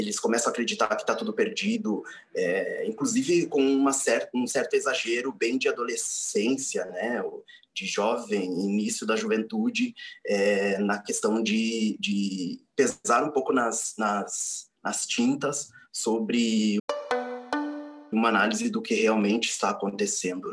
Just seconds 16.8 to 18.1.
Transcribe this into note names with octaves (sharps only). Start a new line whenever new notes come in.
D5
B3
D4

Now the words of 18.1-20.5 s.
uma análise do que realmente está acontecendo,